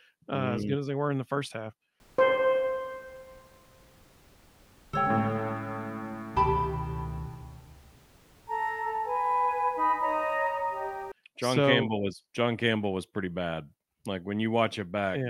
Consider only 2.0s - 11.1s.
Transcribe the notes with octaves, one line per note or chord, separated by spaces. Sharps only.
C5
D3 G#3 A4 C#5 G5
A2 C#4
C#2 B2 D#3 G4 A5 B5
A4 A5 A#5
B4 G#5
D#4 B5
C#5 D#5 A#5
G4